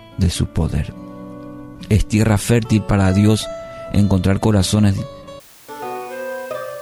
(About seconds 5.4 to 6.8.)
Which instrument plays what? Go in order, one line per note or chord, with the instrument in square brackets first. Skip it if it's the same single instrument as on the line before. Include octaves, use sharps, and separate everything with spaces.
[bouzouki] D4 [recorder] A4
[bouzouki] B3 [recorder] F#4
[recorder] C5
[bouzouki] D5 D#5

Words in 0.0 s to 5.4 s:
de su poder. Es tierra fértil para Dios encontrar corazones